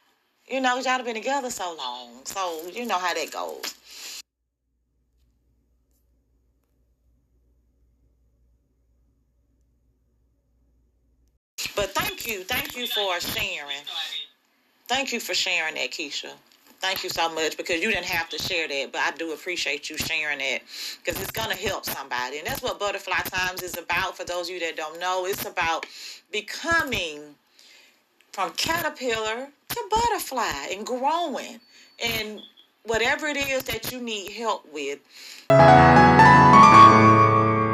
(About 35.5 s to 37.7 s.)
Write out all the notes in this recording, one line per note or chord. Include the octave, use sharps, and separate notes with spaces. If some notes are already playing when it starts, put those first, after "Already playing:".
Already playing: C#3 E5
E2 G#5
F#5
E2
F#3 G#5
C#3 A5
B5
E2
G#3 C#6
D6
A2 C#6
A2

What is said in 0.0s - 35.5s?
You know, y'all have been together so long. So you know how that goes. But thank you. Thank you for sharing. Thank you for sharing that, Keisha. Thank you so much because you didn't have to share that, but I do appreciate you sharing it because it's going to help somebody. And that's what Butterfly Times is about. For those of you that don't know, it's about becoming from caterpillar to butterfly and growing. And whatever it is that you need help with,